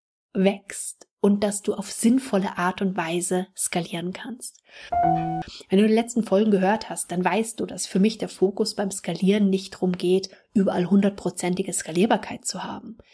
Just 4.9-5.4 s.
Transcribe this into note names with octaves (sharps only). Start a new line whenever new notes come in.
F5
E3 F#5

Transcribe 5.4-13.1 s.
Wenn du die letzten Folgen gehört hast, dann weißt du, dass für mich der Fokus beim Skalieren nicht darum geht, überall hundertprozentige Skalierbarkeit zu haben.